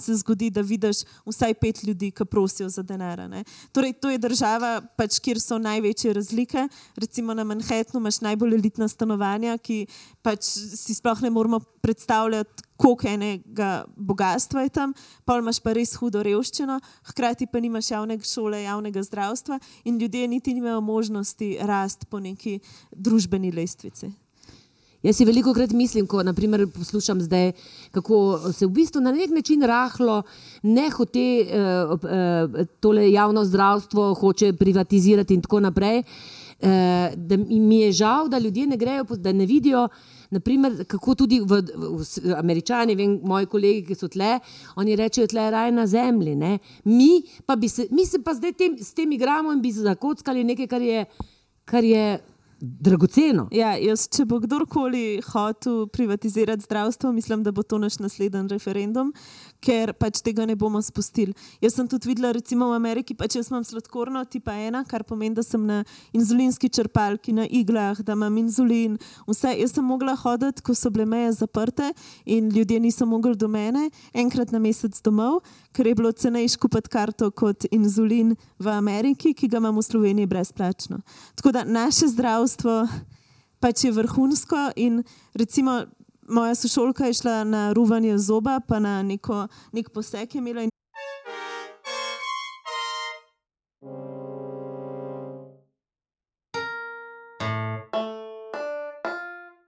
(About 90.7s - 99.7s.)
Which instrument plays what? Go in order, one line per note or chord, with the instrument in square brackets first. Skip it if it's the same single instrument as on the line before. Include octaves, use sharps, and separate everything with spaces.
[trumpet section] C#5 A5
G#3 D#4 G4 A#4
A#3 C5 C#5 A5 C#6
C6 C#6
A#4 D#5 A#5 C6
[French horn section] C#3 G3 G#3 C4
[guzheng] A#4
A2
[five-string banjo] A3
D4
F4